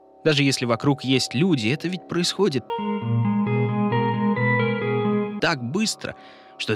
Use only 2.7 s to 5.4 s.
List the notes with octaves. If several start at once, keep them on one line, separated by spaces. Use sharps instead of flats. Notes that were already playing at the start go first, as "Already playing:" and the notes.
Already playing: A#4
G#3
A#2
G#3
B2 G#4
G#3
B2 A#4
G#3
B2 B4
G#3 A#4
B2 G#4
G#3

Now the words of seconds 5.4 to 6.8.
так быстро, что